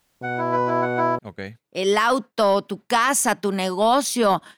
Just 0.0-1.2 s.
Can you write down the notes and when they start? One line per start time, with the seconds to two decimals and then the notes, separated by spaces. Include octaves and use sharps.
0.23 B2 F#5
0.38 E4
0.52 B4
0.67 E4
0.82 F#5
0.97 E4